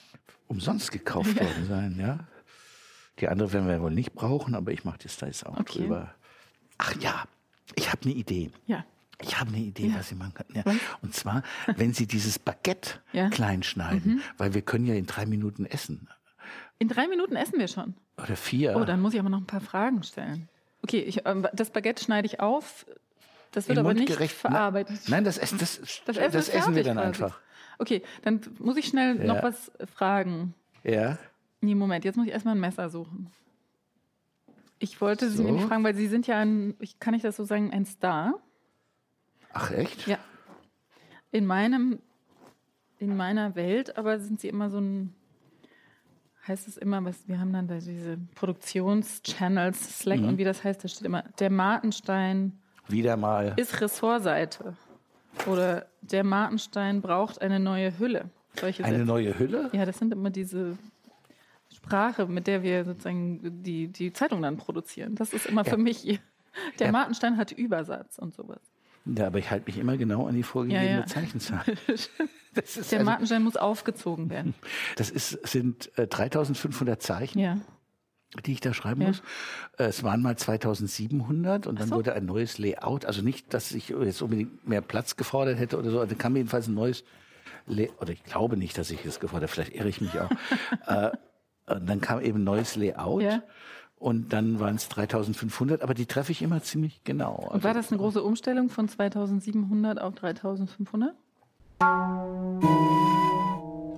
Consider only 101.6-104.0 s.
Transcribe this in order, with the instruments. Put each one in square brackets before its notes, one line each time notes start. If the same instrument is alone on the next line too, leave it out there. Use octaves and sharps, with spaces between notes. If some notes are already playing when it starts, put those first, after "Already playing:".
[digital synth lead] F#3 [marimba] A5 C#6 F6
[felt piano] D#3 E3 [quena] B5